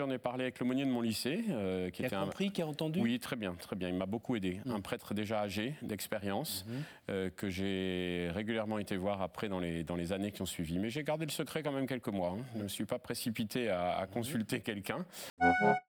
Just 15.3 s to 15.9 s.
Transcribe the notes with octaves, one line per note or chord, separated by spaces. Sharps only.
F2 F#5
C#3 F3 G#3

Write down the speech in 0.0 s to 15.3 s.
J'en ai parlé avec l'aumônier de mon lycée, euh, qui a un, compris, qui a entendu? Oui, très bien, très bien. Il m'a beaucoup aidé. Un prêtre déjà âgé, d'expérience, euh, que j'ai régulièrement été voir après dans les, dans les années qui ont suivi. Mais j'ai gardé le secret quand même quelques mois. hein. Je ne me suis pas précipité à, à consulter quelqu'un.